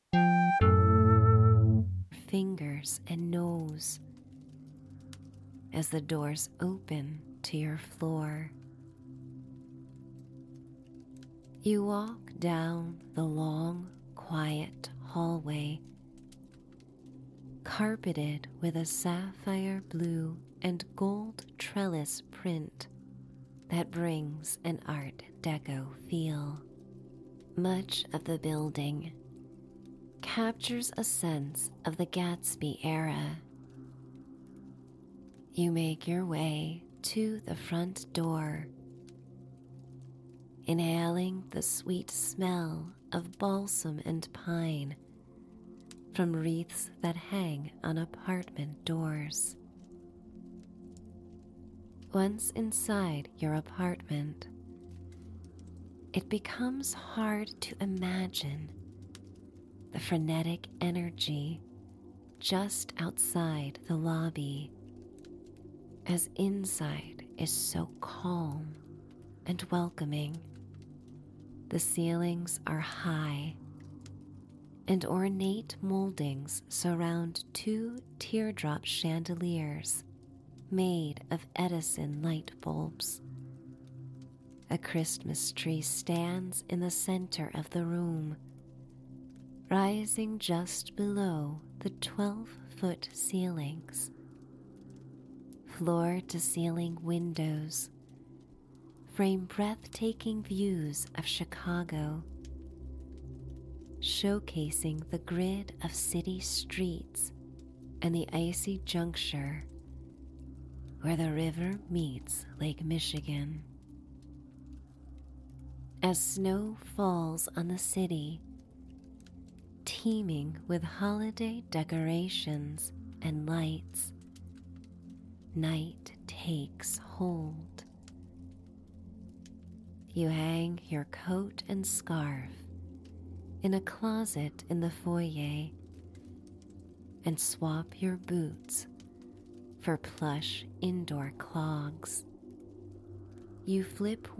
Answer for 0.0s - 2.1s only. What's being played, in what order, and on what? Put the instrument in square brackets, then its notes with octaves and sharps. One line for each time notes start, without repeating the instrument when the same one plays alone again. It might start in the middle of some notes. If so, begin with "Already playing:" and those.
[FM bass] F3 [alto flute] G5
[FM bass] F#2 [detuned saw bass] A2 [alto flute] A4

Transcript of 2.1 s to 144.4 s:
fingers and nose as the doors open to your floor. You walk down the long, quiet hallway, carpeted with a sapphire blue and gold trellis print that brings an Art Deco feel. Much of the building captures a sense of the Gatsby era. You make your way to the front door, inhaling the sweet smell of balsam and pine from wreaths that hang on apartment doors. Once inside your apartment, it becomes hard to imagine the frenetic energy just outside the lobby, as inside is so calm and welcoming. The ceilings are high, and ornate moldings surround two teardrop chandeliers made of Edison light bulbs. A Christmas tree stands in the center of the room, rising just below the 12 foot ceilings. Floor to ceiling windows frame breathtaking views of Chicago, showcasing the grid of city streets and the icy juncture where the river meets Lake Michigan. As snow falls on the city, teeming with holiday decorations and lights, night takes hold. You hang your coat and scarf in a closet in the foyer and swap your boots for plush indoor clogs. You flip